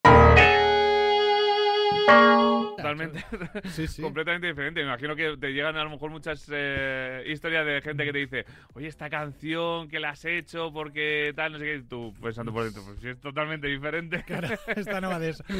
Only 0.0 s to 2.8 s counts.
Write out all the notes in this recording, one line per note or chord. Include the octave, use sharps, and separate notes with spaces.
D#1 F2 A#4 B5 A#6
G#4 A4 C#5 D#5 F#5
A#3 D5 C#6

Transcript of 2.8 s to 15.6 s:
Totalmente. ¿sabes? Sí, sí. Completamente diferente. Me imagino que te llegan a lo mejor muchas eh, historias de gente que te dice, oye, esta canción que la has hecho porque tal, no sé qué, y tú pensando por dentro, pues si es totalmente diferente. Claro, esta no va de eso.